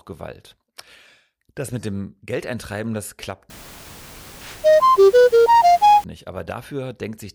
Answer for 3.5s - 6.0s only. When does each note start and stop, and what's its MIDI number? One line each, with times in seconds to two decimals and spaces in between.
4.64 4.78 75
4.81 4.94 84
4.98 5.08 67
5.13 5.27 71
5.32 5.45 70
5.47 5.61 82
5.63 5.75 77
5.82 5.96 80